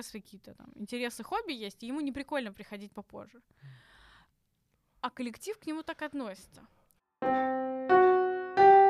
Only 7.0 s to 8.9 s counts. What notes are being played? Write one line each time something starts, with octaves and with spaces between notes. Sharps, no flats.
C4
F#4
G4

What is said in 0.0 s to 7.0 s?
свои какие-то там интересы, хобби есть, и ему не прикольно приходить попозже. А коллектив к нему так относится.